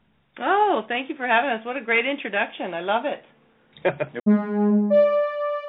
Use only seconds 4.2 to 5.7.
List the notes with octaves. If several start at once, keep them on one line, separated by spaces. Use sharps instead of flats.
G#3
D5